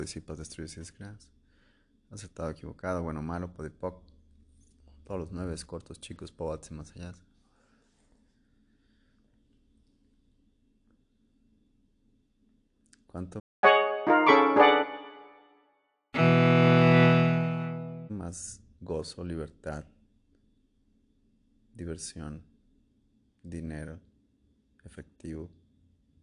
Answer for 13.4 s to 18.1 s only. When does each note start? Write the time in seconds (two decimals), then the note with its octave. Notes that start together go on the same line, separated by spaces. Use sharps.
13.63 G#4 C#5 D#5 F#5 G#5
14.07 D#4 F4 A#4
14.27 C#4 G#4 A4 B5 C#6 D6
14.56 D4 G#4 A4 B4 D5 F#5
16.14 B2 E3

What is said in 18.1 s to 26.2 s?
más gozo, libertad, diversión, dinero, efectivo,